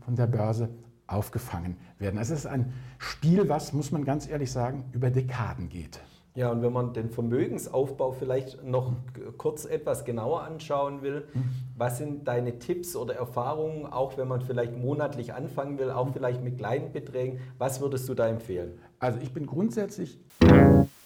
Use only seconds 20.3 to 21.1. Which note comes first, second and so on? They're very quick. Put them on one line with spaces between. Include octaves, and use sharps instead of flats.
E2 G2 C#3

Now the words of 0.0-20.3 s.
von der Börse aufgefangen werden. Also es ist ein Spiel, was, muss man ganz ehrlich sagen, über Dekaden geht. Ja, und wenn man den Vermögensaufbau vielleicht noch kurz etwas genauer anschauen will, was sind deine Tipps oder Erfahrungen, auch wenn man vielleicht monatlich anfangen will, auch vielleicht mit kleinen Beträgen, was würdest du da empfehlen? Also ich bin grundsätzlich